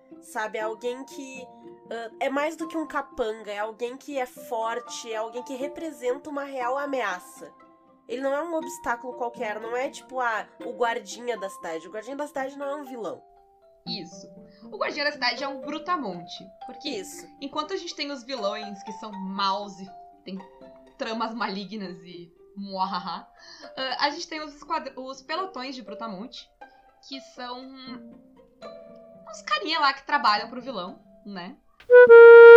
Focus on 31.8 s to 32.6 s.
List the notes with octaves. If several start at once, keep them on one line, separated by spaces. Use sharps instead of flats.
B4
A#4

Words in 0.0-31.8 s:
sabe? É alguém que é mais do que um capanga, é alguém que é forte, é alguém que representa uma real ameaça. Ele não é um obstáculo qualquer, não é tipo, ah, o guardinha da cidade. O guardinha da cidade não é um vilão. Isso. O Guardião da Cidade é um brutamonte. Porque Isso. enquanto a gente tem os vilões que são maus e tem tramas malignas e muahaha, ah, a gente tem os, os pelotões de brutamonte, que são uns carinha lá que trabalham pro vilão, né?